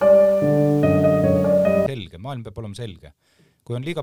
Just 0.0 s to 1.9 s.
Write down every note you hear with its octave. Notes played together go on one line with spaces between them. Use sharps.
G3 D5
D3
F#2 D#5
D#5
F#2 C#5
D5
G3 D#5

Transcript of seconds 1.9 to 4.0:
selge, maailm peab olema selge. kui on liiga